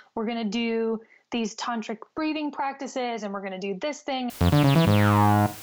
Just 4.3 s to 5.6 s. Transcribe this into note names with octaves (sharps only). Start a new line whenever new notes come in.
F2
D3
C#3
E3
G#2